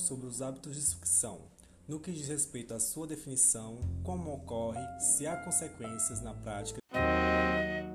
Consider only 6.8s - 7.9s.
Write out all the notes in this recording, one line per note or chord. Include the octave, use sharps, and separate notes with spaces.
D#2 F#3 C4 D#4 F#4 D#5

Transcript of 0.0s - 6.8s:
sobre os hábitos de sucção, no que diz respeito à sua definição, como ocorre, se há consequências na prática